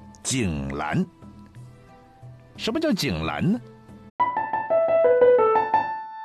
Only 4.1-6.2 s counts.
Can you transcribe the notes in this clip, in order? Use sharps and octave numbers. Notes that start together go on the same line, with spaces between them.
B5
A5
A5
E5
E5
B4
B4
A4
A5
A5